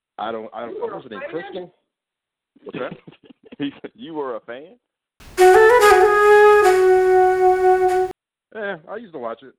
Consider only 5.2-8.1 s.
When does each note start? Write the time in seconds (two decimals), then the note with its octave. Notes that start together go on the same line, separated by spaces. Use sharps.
5.39 F#4
5.55 A4
5.70 B4
5.81 G#4
5.91 F#4
6.01 A4
6.05 G#4
6.64 F#4
7.88 F#4